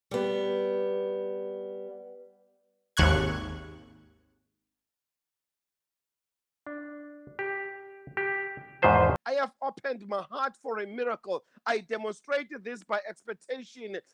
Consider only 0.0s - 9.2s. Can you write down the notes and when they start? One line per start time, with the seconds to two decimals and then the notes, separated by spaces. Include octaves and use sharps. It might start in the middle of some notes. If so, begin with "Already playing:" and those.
0.11 G3 B3
2.97 G#1 D#2 C#6 F#6 G#6
6.67 D4
7.39 G4
8.17 G4
8.82 E2 G#2 D#3 B4 C5 A5